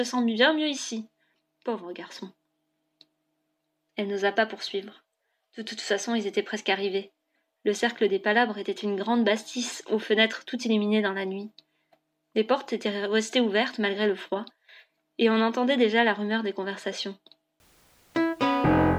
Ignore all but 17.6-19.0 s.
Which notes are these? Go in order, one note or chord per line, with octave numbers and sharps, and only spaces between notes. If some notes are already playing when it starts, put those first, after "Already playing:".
E4
B3 C#4 B4
F1 D#4